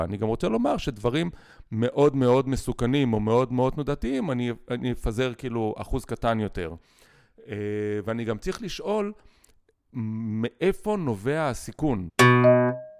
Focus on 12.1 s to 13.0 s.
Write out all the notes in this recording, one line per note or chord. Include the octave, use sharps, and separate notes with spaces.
B2
D#5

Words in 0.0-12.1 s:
אני גם רוצה לומר שדברים מאוד מאוד מסוכנים, או מאוד מאוד תנודתיים, אני, אני אפזר כאילו אחוז קטן יותר. אה, ואני גם צריך לשאול, מאיפה נובע הסיכון?